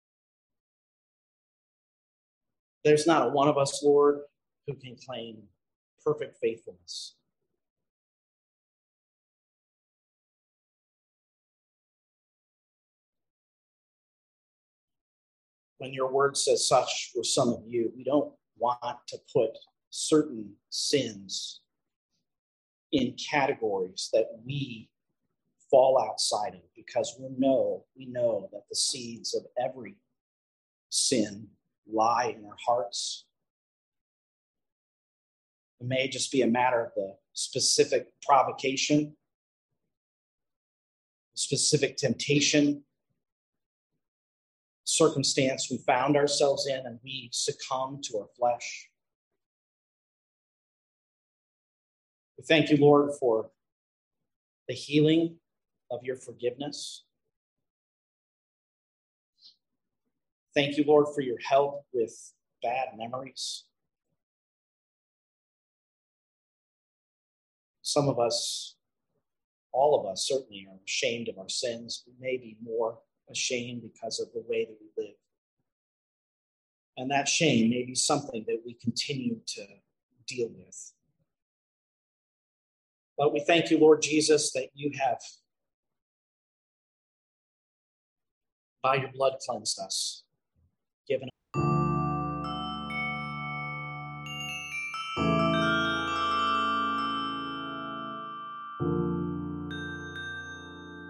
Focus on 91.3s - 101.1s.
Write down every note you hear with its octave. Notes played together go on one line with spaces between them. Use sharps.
D2 D3 F3 D6
E6
C#7
F7
F7
E7
D7
E6
E2 C#3 E3 A3 E4 D6
E6
G6
F6
G6
D6
E6
D6
E6
D6
E6
D6
E6
F2 D3 F3 A#3
G6
G6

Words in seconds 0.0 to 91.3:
There's not a one of us, Lord, who can claim perfect faithfulness. When your word says such were some of you, we don't want to put certain sins in categories that we fall outside of because we know we know that the seeds of every sin lie in our hearts. It may just be a matter of the specific provocation, specific temptation, circumstance we found ourselves in and we succumb to our flesh. We thank you, Lord, for the healing of your forgiveness. Thank you, Lord, for your help with bad memories. Some of us, all of us certainly, are ashamed of our sins. We may be more ashamed because of the way that we live. And that shame may be something that we continue to deal with. But we thank you, Lord Jesus, that you have, by your blood, cleansed us, given